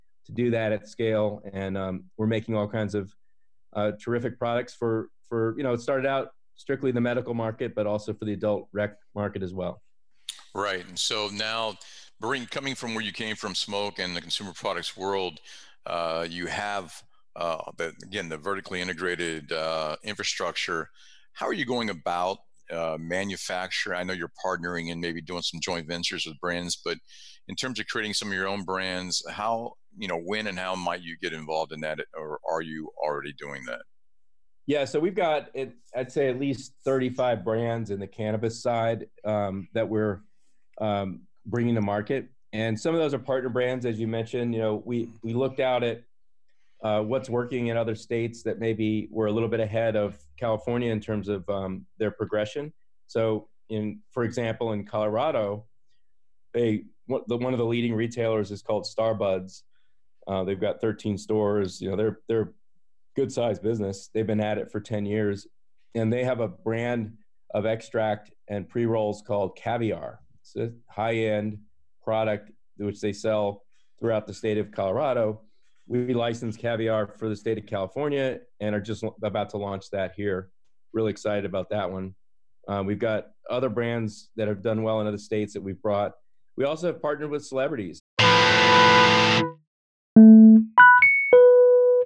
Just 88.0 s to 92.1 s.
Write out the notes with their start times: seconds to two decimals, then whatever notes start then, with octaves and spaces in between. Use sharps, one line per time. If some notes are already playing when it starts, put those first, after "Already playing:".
88.20 A2 F3 B4
90.16 A3
90.78 B5 F#6
91.02 C#7
91.33 B4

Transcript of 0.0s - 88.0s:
to do that at scale, and um, we're making all kinds of uh, terrific products for for you know it started out strictly the medical market, but also for the adult rec market as well. Right, and so now, bring coming from where you came from, smoke and the consumer products world, uh, you have uh, the, again the vertically integrated uh, infrastructure. How are you going about uh? I know you're partnering and maybe doing some joint ventures with brands, but in terms of creating some of your own brands, how you know when and how might you get involved in that, or are you already doing that? Yeah, so we've got I'd say at least 35 brands in the cannabis side um, that we're um, bringing to market, and some of those are partner brands, as you mentioned. You know, we we looked out at uh, what's working in other states that maybe were a little bit ahead of California in terms of um, their progression. So, in for example, in Colorado, they one of the leading retailers is called Starbuds. Uh, they've got 13 stores. You know, they're they're good sized business. They've been at it for 10 years, and they have a brand of extract and pre rolls called Caviar. It's a high end product which they sell throughout the state of Colorado we license caviar for the state of California and are just about to launch that here. Really excited about that one. Uh, we've got other brands that have done well in other states that we've brought. We also have partnered with celebrities.